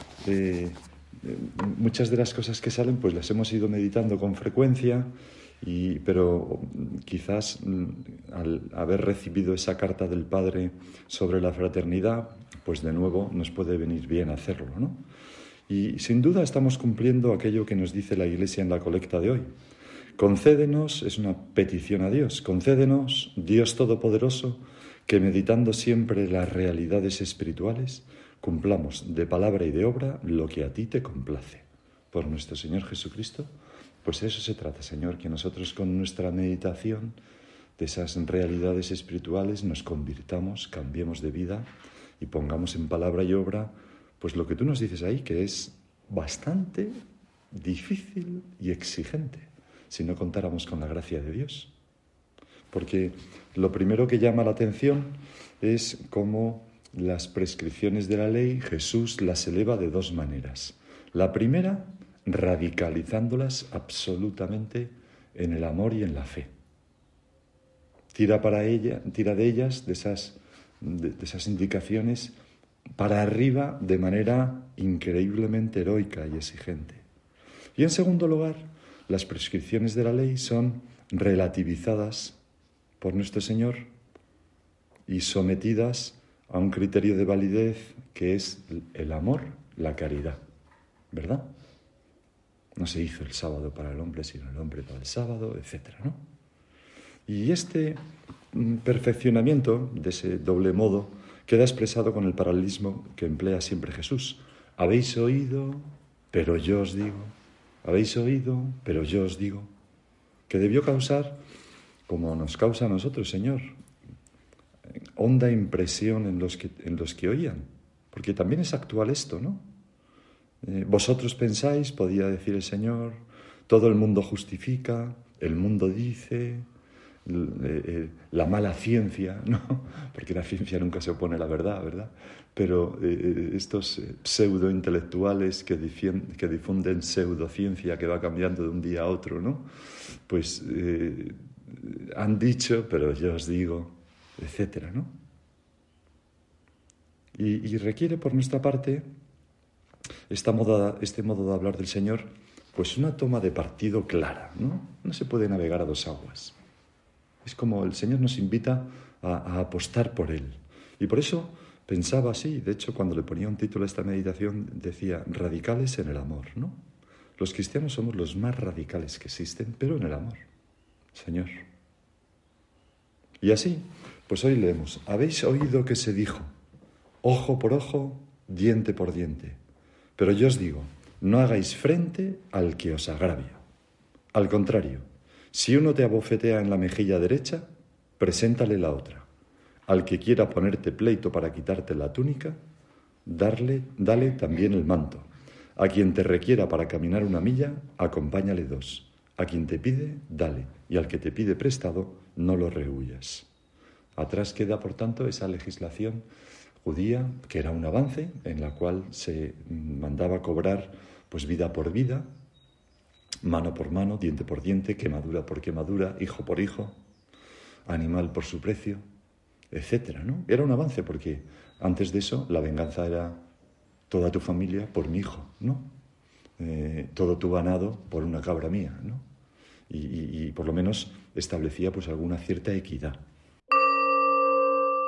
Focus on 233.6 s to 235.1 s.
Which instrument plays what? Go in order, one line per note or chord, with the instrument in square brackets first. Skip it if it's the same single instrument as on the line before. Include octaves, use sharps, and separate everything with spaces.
[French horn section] C#4 A#4 C5 [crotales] D6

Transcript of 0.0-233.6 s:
eh, eh, muchas de las cosas que salen pues las hemos ido meditando con frecuencia, y, pero quizás mm, al haber recibido esa carta del Padre sobre la fraternidad, pues de nuevo nos puede venir bien hacerlo, ¿no? Y sin duda estamos cumpliendo aquello que nos dice la Iglesia en la colecta de hoy. Concédenos, es una petición a Dios, concédenos, Dios Todopoderoso, que meditando siempre las realidades espirituales, cumplamos de palabra y de obra lo que a ti te complace. Por nuestro Señor Jesucristo, pues eso se trata, Señor, que nosotros con nuestra meditación de esas realidades espirituales nos convirtamos, cambiemos de vida y pongamos en palabra y obra pues lo que tú nos dices ahí, que es bastante difícil y exigente si no contáramos con la gracia de Dios. Porque lo primero que llama la atención es cómo las prescripciones de la ley Jesús las eleva de dos maneras. La primera, radicalizándolas absolutamente en el amor y en la fe. Tira, para ella, tira de ellas, de esas, de esas indicaciones, para arriba de manera increíblemente heroica y exigente. Y en segundo lugar, las prescripciones de la ley son relativizadas por nuestro Señor y sometidas a un criterio de validez que es el amor, la caridad, ¿verdad? No se hizo el sábado para el hombre, sino el hombre para el sábado, etc. ¿no? Y este mm, perfeccionamiento de ese doble modo queda expresado con el paralelismo que emplea siempre Jesús. Habéis oído, pero yo os digo. Habéis oído, pero yo os digo. Que debió causar, como nos causa a nosotros, Señor, honda impresión en los que, en los que oían. Porque también es actual esto, ¿no? Eh, vosotros pensáis, podía decir el Señor, todo el mundo justifica, el mundo dice, la mala ciencia, ¿no? porque la ciencia nunca se opone a la verdad, ¿verdad? Pero eh, estos pseudo intelectuales que, que difunden pseudociencia que va cambiando de un día a otro, ¿no? Pues eh, han dicho, pero yo os digo, etcétera, ¿no? Y, y requiere por nuestra parte esta moda, este modo de hablar del Señor, pues una toma de partido clara, ¿no? No se puede navegar a dos aguas. Es como el Señor nos invita a, apostar por Él. Y por eso pensaba así, de hecho cuando le ponía un título a esta meditación decía, radicales en el amor, ¿no? Los cristianos somos los más radicales que existen, pero en el amor, Señor. Y así, pues hoy leemos, habéis oído que se dijo, ojo por ojo, diente por diente. Pero yo os digo, no hagáis frente al que os agravia. Al contrario, si uno te abofetea en la mejilla derecha, preséntale la otra. Al que quiera ponerte pleito para quitarte la túnica, darle, dale también el manto. A quien te requiera para caminar una milla, acompáñale dos. A quien te pide, dale. Y al que te pide prestado, no lo rehuyas. Atrás queda, por tanto, esa legislación judía, que era un avance, en la cual se mandaba cobrar pues vida por vida, mano por mano, diente por diente, quemadura por quemadura, hijo por hijo, animal por su precio, etcétera, ¿no? Era un avance porque antes de eso la venganza era toda tu familia por mi hijo, ¿no? Eh, todo tu ganado por una cabra mía, ¿no? Y, y, por lo menos establecía pues alguna cierta equidad.